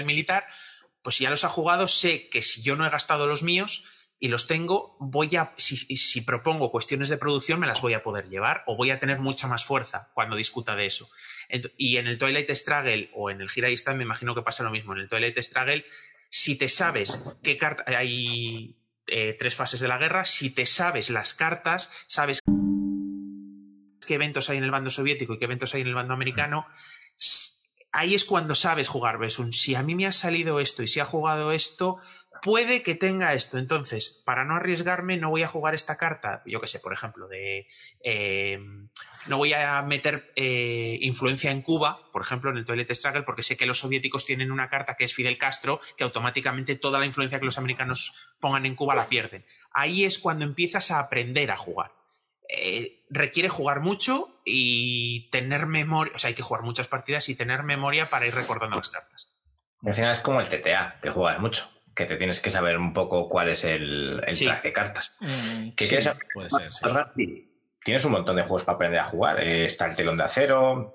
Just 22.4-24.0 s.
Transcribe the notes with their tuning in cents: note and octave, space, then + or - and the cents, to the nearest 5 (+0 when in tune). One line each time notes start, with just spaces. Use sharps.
G#3 -35 D4 +0